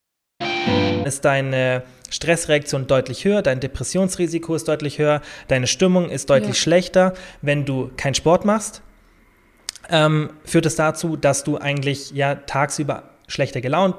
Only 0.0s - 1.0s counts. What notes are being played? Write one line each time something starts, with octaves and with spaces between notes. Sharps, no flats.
D2 F4 G5
G2 A#2 F3 G3 B3 D4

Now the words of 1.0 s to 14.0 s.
ist deine Stressreaktion deutlich höher, dein Depressionsrisiko ist deutlich höher, deine Stimmung ist deutlich ja. schlechter. Wenn du keinen Sport machst, ähm, führt es dazu, dass du eigentlich ja tagsüber schlechter gelaunt